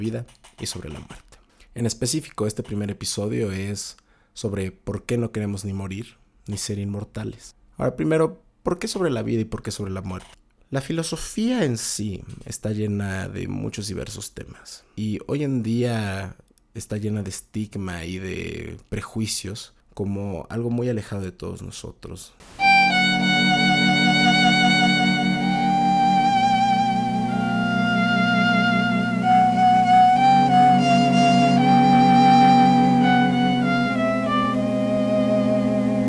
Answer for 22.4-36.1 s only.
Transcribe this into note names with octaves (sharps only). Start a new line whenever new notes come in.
D3 F#3 A#3 G5
F#5
F#5
G5
B2 F#3 A3
F5
F#5
F#5
F#5
C#3 F#3 B3 G5
F#5
F5
F5
G5
F#5
F#5
F5
B2 G#3 C4 E5
D5
D#5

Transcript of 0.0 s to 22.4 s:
vida y sobre la muerte. En específico, este primer episodio es sobre por qué no queremos ni morir, ni ser inmortales. Ahora, primero, ¿por qué sobre la vida y por qué sobre la muerte? La filosofía en sí está llena de muchos diversos temas y hoy en día está llena de estigma y de prejuicios como algo muy alejado de todos nosotros.